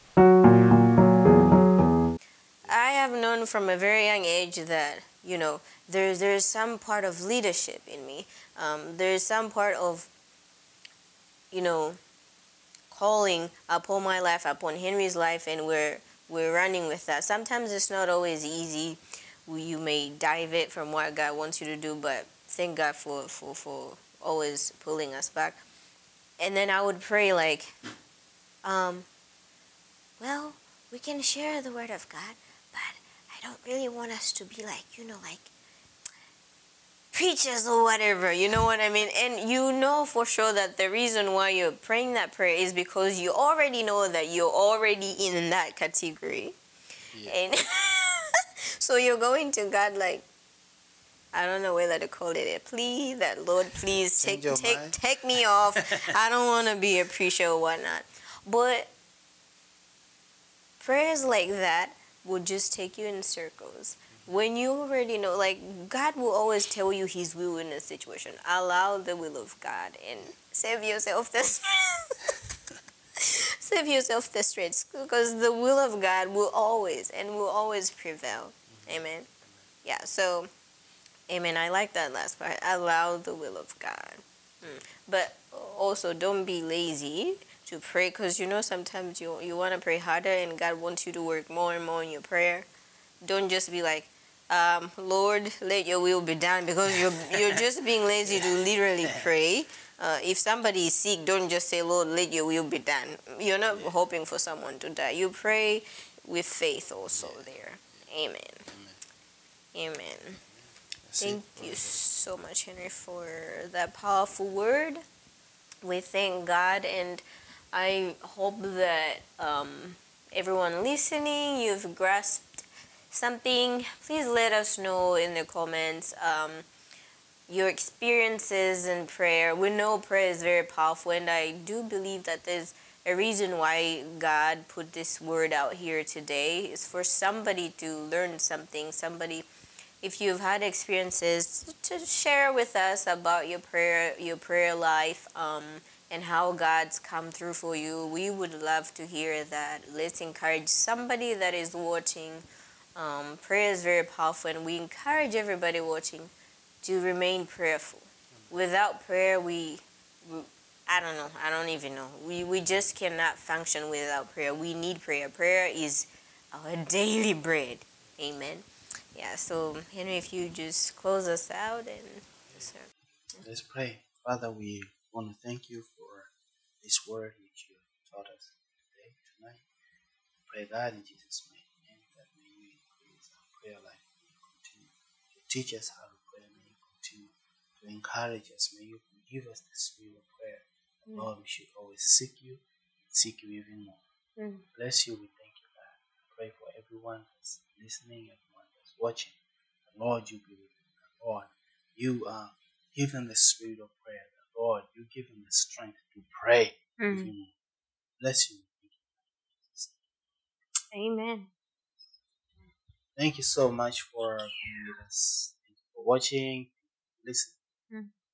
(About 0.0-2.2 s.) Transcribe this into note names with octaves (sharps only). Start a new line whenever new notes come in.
F#3 F#4
A#2
A#2
F#3
E2 G#4
F#3
E2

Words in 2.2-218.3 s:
I have known from a very young age that you know there's there's some part of leadership in me. Um, there's some part of you know calling upon my life, upon Henry's life, and we're we're running with that. Sometimes it's not always easy. You may dive it from what God wants you to do, but thank God for for for always pulling us back. And then I would pray like, um, well, we can share the word of God, but I don't really want us to be like, you know, like preachers or whatever, you know what I mean? And you know for sure that the reason why you're praying that prayer is because you already know that you're already in that category. Yeah. And so you're going to God like, I don't know whether to call it a plea that Lord, please take take mind. take me off. I don't want to be a preacher or whatnot. But prayers like that will just take you in circles. When you already know, like God will always tell you His will in a situation. Allow the will of God and save yourself the save yourself the stress because the will of God will always and will always prevail. Amen. Yeah. So, Amen. I like that last part. Allow the will of God. Mm. But also, don't be lazy to pray because you know sometimes you you want to pray harder and God wants you to work more and more in your prayer. Don't just be like, um, Lord, let your will be done because you're you're just being lazy to literally pray. Uh, if somebody is sick, don't just say, Lord, let your will be done. You're not hoping for someone to die. You pray with faith also there. Amen. Amen. Thank you so much, Henry, for that powerful word. We thank God, and I hope that um, everyone listening, you've grasped something. Please let us know in the comments um, your experiences in prayer. We know prayer is very powerful, and I do believe that there's a reason why God put this word out here today is for somebody to learn something. Somebody, if you've had experiences, to share with us about your prayer, your prayer life, um, and how God's come through for you. We would love to hear that. Let's encourage somebody that is watching. Um, prayer is very powerful, and we encourage everybody watching to remain prayerful. Without prayer, we, we I don't know. I don't even know. We, we just cannot function without prayer. We need prayer. Prayer is our daily bread. Amen. Yeah, so Henry, if you just close us out and. Let's pray. Father, we want to thank you for this word which you taught us today, tonight. Pray God in Jesus' name prayer life. Continue to teach us how to pray. May you continue to encourage us. May you give us the spirit of prayer Mm. Lord, we should always seek you, seek you even more. Mm. Bless you. We thank you, God. pray for everyone that's listening, everyone that's watching. Lord, you be with them. Lord, you uh, give them the spirit of prayer. Lord, you give them the strength to pray. Mm. Bless you. Amen. Thank you so much for being with us. Thank you for watching, listening. Mm.